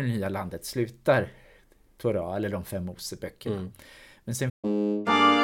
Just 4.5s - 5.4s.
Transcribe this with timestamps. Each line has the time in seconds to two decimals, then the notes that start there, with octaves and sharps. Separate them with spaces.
4.63 G#2
5.07 G2 A#3 D4 G#4 D5 F5